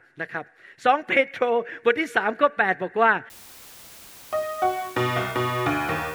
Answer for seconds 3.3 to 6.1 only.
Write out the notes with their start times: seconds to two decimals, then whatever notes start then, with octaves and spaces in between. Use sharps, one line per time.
4.33 D#5
4.62 F#4
4.96 B2
5.16 C2
5.36 B2
5.66 D2
5.89 D#2